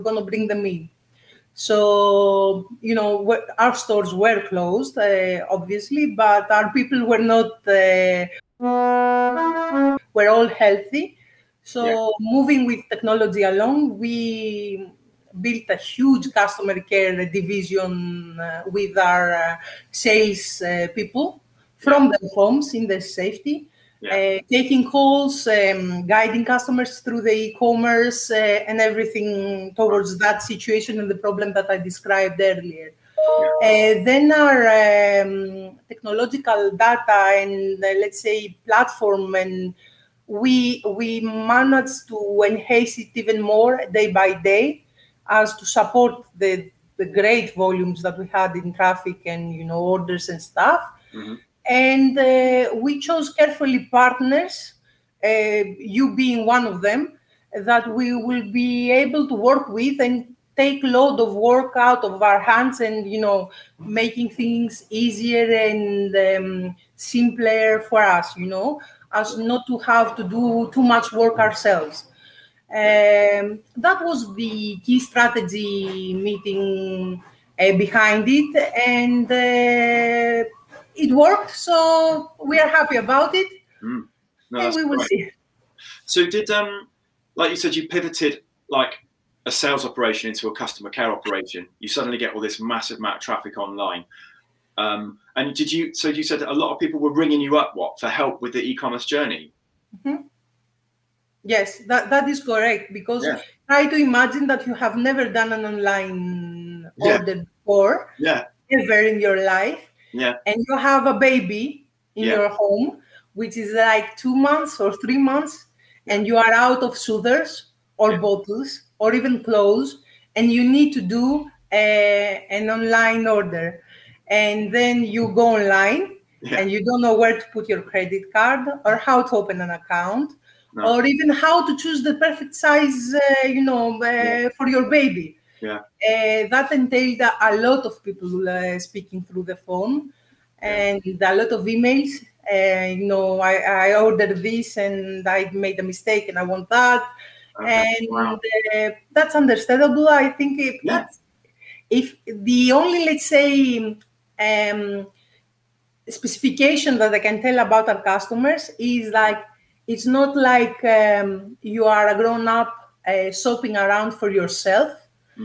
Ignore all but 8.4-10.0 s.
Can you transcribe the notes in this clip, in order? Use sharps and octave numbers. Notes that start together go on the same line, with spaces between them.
B3
E4
E4
C#4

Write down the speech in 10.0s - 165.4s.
were all healthy so yeah. moving with technology along we built a huge customer care division uh, with our uh, sales uh, people from their homes in their safety, yeah. uh, taking calls, um, guiding customers through the e-commerce uh, and everything towards that situation and the problem that I described earlier. Uh, then our um, technological data and uh, let's say platform and we we managed to enhance it even more day by day as to support the the great volumes that we had in traffic and you know orders and stuff. Mm-hmm and uh, we chose carefully partners, uh, you being one of them, that we will be able to work with and take load of work out of our hands and you know making things easier and um, simpler for us you know as not to have to do too much work ourselves um, that was the key strategy meeting uh, behind it and uh, it worked, so we are happy about it. Mm. No, and we will great. see. So did um like you said you pivoted like a sales operation into a customer care operation. You suddenly get all this massive amount of traffic online. Um, and did you so you said a lot of people were ringing you up what for help with the e-commerce journey? Mm-hmm. Yes, that, that is correct because yeah. try to imagine that you have never done an online yeah. order before yeah. ever in your life yeah. and you have a baby in yeah. your home, which is like two months or three months, and you are out of soothers or bottles or even clothes, and you need to do a, an online order. And then you go online yeah. and you don't know where to put your credit card or how to open an account. No. Or even how to choose the perfect size, uh, you know, uh, for your baby yeah. Uh, that entailed a lot of people uh, speaking through the phone and a lot of emails. Uh, you know, I, I, ordered this and I made a mistake and I want that. Okay. And wow. Uh, that's understandable. I think if, yeah. if the only, let's say, um, specification that I can tell about our customers is like it's not like um, you are a grown up uh, shopping around for yourself